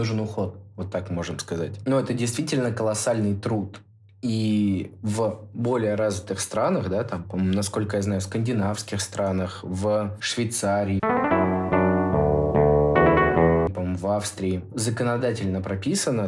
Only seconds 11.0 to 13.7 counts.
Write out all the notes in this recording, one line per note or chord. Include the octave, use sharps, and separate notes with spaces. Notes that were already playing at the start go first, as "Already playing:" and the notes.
A3
B3
C4
D4
F#2 E4
F#2 D4
D2
D2
E2 F#4
E4
F#4
E2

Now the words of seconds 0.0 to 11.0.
нужен уход, вот так можем сказать. Но это действительно колоссальный труд. И в более развитых странах, да, там, насколько я знаю, в скандинавских странах, в Швейцарии,